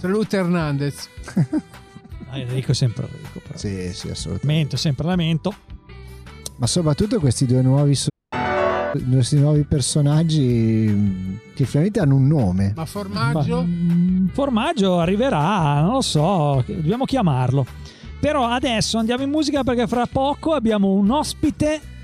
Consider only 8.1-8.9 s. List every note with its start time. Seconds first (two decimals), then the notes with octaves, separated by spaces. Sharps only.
8.32 E1 E2 B2 F#5 A5
8.45 D5 F#5
8.57 C#5 E5
8.69 B4 D5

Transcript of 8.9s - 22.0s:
questi nuovi personaggi che finalmente hanno un nome. Ma formaggio? Mm, Formaggio arriverà, non lo so, dobbiamo chiamarlo. Però adesso andiamo in musica perché fra poco abbiamo un ospite